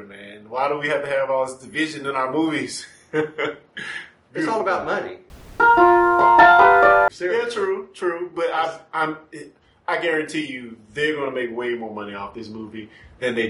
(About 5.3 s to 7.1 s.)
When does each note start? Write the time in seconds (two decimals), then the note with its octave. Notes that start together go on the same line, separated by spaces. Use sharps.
5.60 A#4
5.77 F4
6.19 A#5 C6
6.38 F5 F#5 A5 A#5
6.59 G4 B4 D#6
6.82 D5